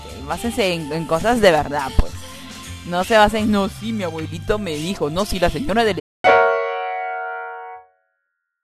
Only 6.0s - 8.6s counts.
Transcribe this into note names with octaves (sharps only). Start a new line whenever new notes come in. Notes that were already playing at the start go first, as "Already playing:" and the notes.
A#4 C#5 E5 F#5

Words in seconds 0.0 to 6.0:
básense en, en cosas de verdad, pues. No se basen, no, sí, mi abuelito me dijo, no, si la señora de la